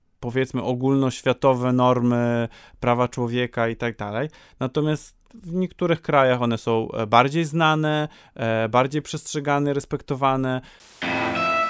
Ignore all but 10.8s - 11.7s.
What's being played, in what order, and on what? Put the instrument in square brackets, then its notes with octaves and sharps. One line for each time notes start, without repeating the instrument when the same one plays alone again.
[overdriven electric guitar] F2 A2
E5